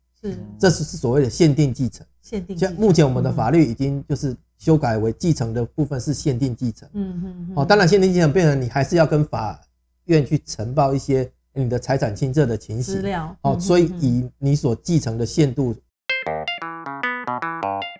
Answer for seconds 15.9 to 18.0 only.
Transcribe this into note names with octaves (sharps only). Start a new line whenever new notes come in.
C5
D#2
F5
E3
C#3
B3
B2
E3
G2
F5